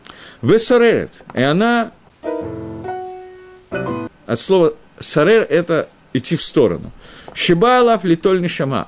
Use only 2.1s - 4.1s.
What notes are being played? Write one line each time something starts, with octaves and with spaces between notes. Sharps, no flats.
D#4 E4 A#4 B4
F1 A2 A4
F#4 F#5
C2 C3 F#3 D5 F#6 D#7
A2 B3 C6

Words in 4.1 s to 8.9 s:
от слова сарер– это идти в сторону. Шиба Алав литоль шама.